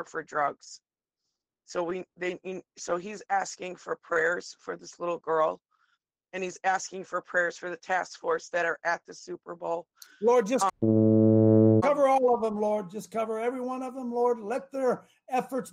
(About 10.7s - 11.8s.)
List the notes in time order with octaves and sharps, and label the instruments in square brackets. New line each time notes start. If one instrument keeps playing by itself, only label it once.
[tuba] A2